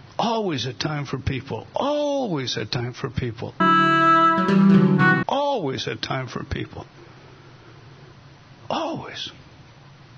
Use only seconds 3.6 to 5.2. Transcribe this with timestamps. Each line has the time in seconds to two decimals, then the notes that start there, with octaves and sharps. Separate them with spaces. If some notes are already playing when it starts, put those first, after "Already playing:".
Already playing: D3 F#3 E4
4.38 F#3
4.48 E3 G3
4.69 E3
4.74 D3 F#3
4.99 C3 E3 F#4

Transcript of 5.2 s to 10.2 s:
Always a time for people. Always